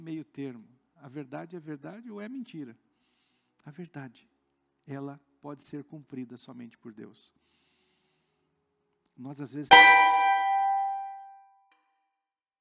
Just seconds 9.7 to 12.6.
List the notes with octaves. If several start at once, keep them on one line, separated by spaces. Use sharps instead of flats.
G5 B5